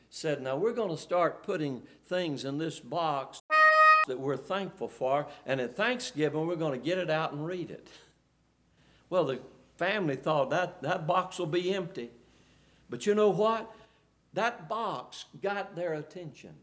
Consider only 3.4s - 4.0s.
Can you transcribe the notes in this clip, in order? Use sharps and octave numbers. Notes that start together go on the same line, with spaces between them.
D#5
D#5